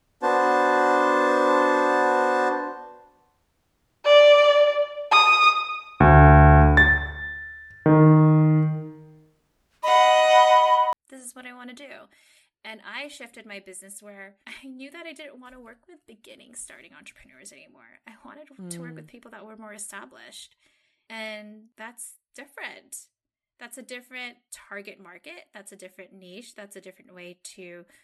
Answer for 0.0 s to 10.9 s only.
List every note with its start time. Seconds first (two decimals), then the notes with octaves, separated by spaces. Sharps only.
0.22 B3 D4 F#4 C5 A5
4.05 D5
5.12 D#6
6.00 D2
6.77 A6
7.86 D#3
9.83 D#5 F#5 B5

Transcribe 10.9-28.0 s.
this is what I want to do. And I shifted my business where I knew that I didn't want to work with beginning, starting entrepreneurs anymore. I wanted mm. to work with mm. people that were more established. And that's different. That's a different target market. That's a different niche. That's a different way to